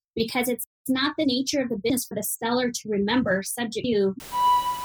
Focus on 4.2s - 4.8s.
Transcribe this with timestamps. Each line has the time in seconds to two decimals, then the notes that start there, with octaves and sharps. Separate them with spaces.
4.33 B5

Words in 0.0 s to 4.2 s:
because it's not the nature of the business for the seller to remember subject to